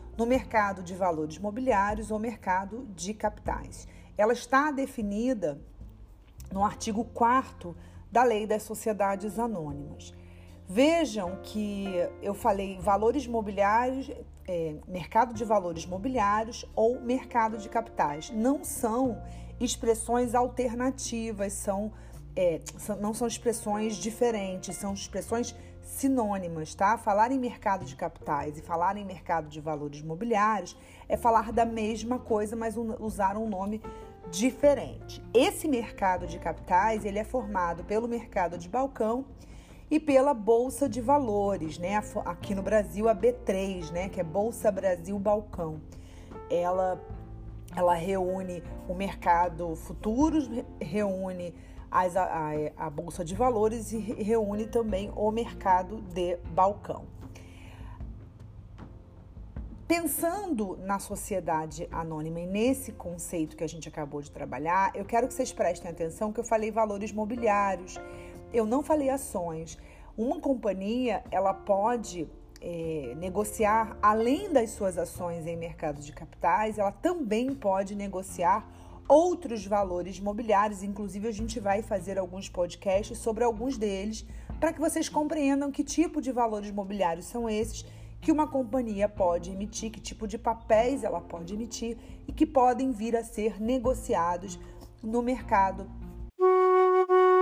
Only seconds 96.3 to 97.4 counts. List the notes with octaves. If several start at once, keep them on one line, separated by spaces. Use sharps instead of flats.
F#4
F#4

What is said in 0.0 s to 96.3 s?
no mercado de valores mobiliários ou mercado de capitais. Ela está definida no artigo 4 da Lei das Sociedades Anônimas. Vejam que eu falei valores mobiliários, é, mercado de valores mobiliários ou mercado de capitais. Não são expressões alternativas, são, é, não são expressões diferentes, são expressões sinônimas, tá? Falar em mercado de capitais e falar em mercado de valores mobiliários é falar da mesma coisa, mas usar um nome diferente. Esse mercado de capitais ele é formado pelo mercado de balcão e pela Bolsa de Valores, né? Aqui no Brasil a B3, né? Que é Bolsa Brasil Balcão. Ela ela reúne o mercado futuros, reúne as, a, a Bolsa de Valores e reúne também o mercado de balcão. Pensando na sociedade anônima e nesse conceito que a gente acabou de trabalhar, eu quero que vocês prestem atenção que eu falei valores mobiliários, eu não falei ações. Uma companhia ela pode é, negociar além das suas ações em mercado de capitais, ela também pode negociar outros valores mobiliários. Inclusive, a gente vai fazer alguns podcasts sobre alguns deles para que vocês compreendam que tipo de valores mobiliários são esses que uma companhia pode emitir, que tipo de papéis ela pode emitir e que podem vir a ser negociados no mercado